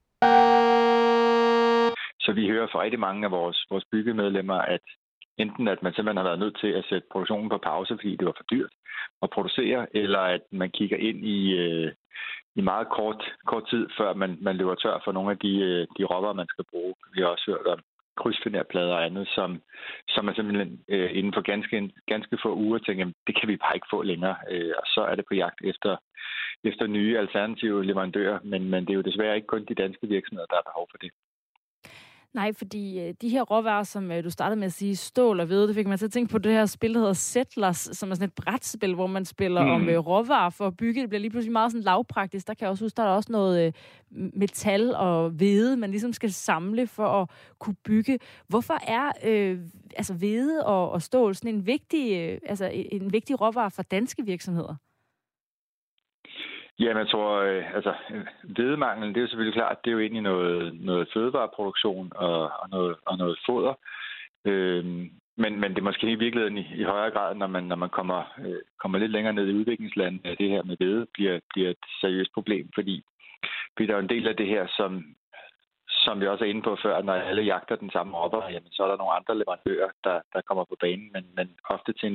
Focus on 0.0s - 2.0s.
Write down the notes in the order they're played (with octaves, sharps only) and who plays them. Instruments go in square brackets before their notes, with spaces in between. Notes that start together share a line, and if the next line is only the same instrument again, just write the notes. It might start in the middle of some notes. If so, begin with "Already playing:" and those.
[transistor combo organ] A#3 [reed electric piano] F#5 G5